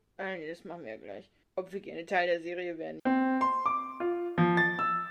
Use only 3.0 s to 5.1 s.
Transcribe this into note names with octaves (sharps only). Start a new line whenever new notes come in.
C4
C6
D6
F4
F3
A6
E6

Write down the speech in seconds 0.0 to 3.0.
äh, das machen wir ja gleich. Ob wir gerne Teil der Serie werden.